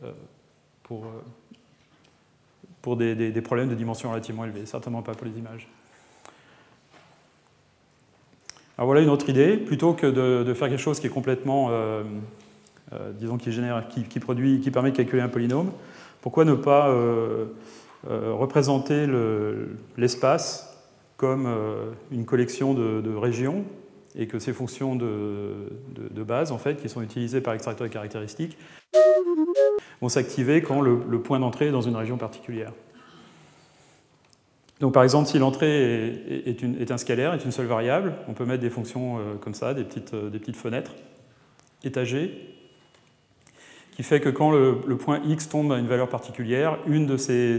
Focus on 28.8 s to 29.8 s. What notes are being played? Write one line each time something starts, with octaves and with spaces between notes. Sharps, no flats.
F#4 D#5
F#4
F#4
F4
D#4
F4
G#4 C#5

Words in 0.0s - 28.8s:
pour, pour des, problèmes de dimension relativement élevées, certainement pas pour les images. Alors voilà une autre idée, plutôt que de, faire quelque chose qui est complètement, disons, qui, génère, qui, produit, qui permet de calculer un polynôme, pourquoi ne pas euh, représenter l'espace comme euh, une collection de, régions et que ces fonctions de, base, en fait, qui sont utilisées par l'extracteur de caractéristiques,